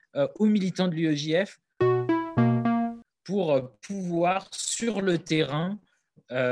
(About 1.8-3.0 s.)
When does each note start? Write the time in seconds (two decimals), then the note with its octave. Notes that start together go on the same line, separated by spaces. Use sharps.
1.81 B2 F#4
2.09 E4
2.37 B2 A#3
2.65 A#3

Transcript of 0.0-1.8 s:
euh, aux militants de l'UEJF